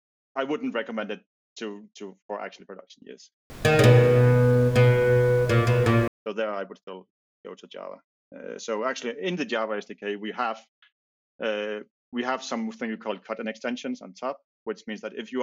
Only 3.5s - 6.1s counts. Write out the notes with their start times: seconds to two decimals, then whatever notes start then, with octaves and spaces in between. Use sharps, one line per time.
3.65 D#3
3.79 C#3
3.84 B2
4.76 B2
5.49 A#2
5.67 B2
5.86 A#2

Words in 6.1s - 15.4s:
So there I would still go to Java. Uh, so actually in the Java SDK we have uh, we have something we call Kotlin extensions on top which means that if you